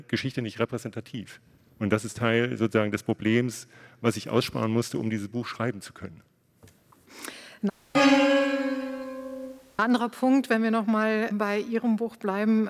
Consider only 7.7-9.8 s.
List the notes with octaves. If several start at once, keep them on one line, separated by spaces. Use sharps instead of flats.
C4 C#5